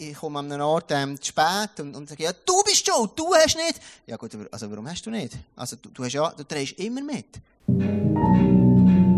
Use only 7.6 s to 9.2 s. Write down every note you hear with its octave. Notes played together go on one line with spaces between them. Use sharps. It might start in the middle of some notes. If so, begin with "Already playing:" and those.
G2
G#3
D#3
A#5
B1 A5
G3
B2
F#2
F3